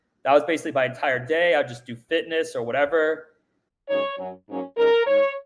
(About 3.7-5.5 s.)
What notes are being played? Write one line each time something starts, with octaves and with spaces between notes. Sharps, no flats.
F#2 C#3 G#3 D#4 C#5
F#2 F#3 C#4
G#2 F#3 A#3 C#4
D#3 G#3 C#4 A#4
G#2 G#3 D#4 C#5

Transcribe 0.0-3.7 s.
That was basically my entire day. I'd just do fitness or whatever